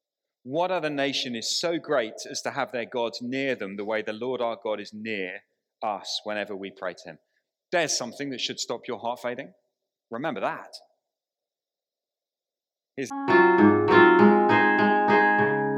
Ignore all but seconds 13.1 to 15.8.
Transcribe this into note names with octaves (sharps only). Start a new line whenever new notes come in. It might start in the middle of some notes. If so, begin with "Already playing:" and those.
Already playing: C#4
F#3 C4 F4
G#2
F#3 C4 F4
G#3
D#4 G#4 C5
G#3
D#4 G#4 C5
C#3